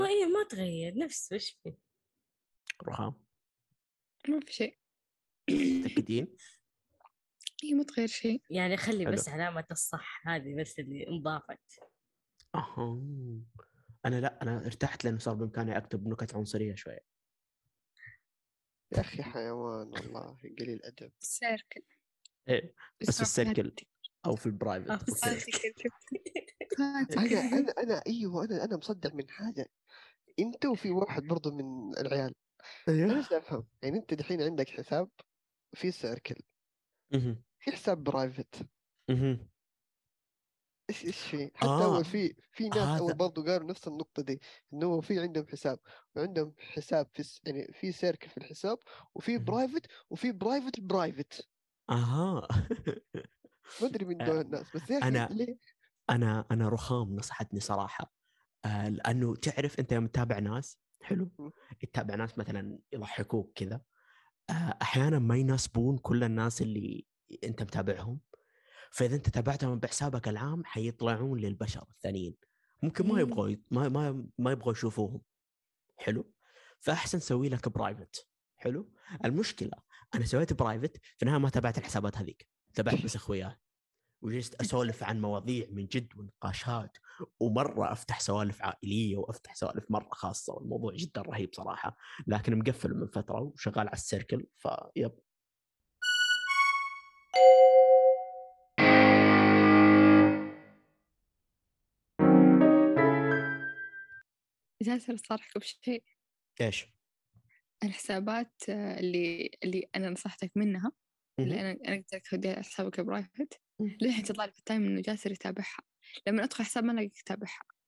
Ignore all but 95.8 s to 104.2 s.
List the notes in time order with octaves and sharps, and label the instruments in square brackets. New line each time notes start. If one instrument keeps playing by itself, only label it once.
[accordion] F#6
C#6
[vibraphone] C5 F#5
[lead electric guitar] G#2 D#3
[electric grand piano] D#3 F#3 C4 C#4
D#4 G4 C#5 D#5
C#3 E4 A4 B6
G6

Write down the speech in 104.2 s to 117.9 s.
جالسة أصارحك بشيء. إيش؟ الحسابات آه، اللي اللي أنا نصحتك منها اللي. أنا أنا قلت لك خذي حسابك private. للحين تطلع لي في ال time إنه جاسر يتابعها. لما أدخل حساب ما ألاقيك تتابعها.